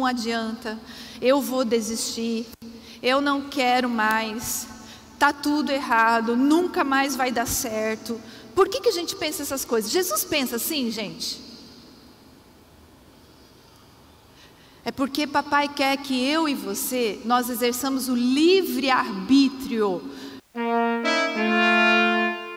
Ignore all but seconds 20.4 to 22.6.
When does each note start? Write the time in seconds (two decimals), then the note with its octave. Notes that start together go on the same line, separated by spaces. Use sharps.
20.56 A#3
21.04 C#4 D#4 E4
21.36 A3 F4